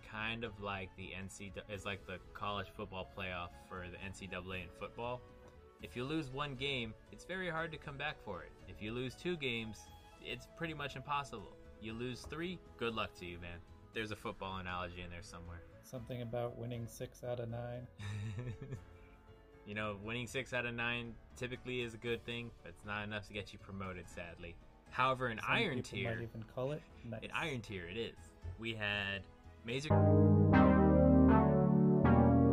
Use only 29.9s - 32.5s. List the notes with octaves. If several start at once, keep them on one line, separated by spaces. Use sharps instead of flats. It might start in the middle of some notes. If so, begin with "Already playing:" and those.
Already playing: G2 D#3 G#3
D#2 D#3 G3 C4
D3 F#3 A3
E2 B2 G3 A#3 C#4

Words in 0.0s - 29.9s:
kind of like the NC is like the college football playoff for the NCAA in football. If you lose one game, it's very hard to come back for it. If you lose two games, it's pretty much impossible. You lose three, good luck to you, man. There's a football analogy in there somewhere. Something about winning six out of nine. you know, winning six out of nine typically is a good thing, but it's not enough to get you promoted, sadly. However, in Some Iron Tier, might even call it nice. in Iron Tier, it is. We had Mazer